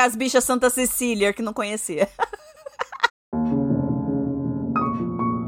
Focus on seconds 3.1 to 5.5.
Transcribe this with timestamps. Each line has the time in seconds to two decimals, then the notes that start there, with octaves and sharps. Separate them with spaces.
3.33 D#2
3.51 C#3
3.70 F1
3.89 F1
4.08 C#3
4.26 F1
4.45 F1
4.63 D#2
4.76 D#6
4.81 A#2 C#6
5.00 F3
5.19 A#1 C#6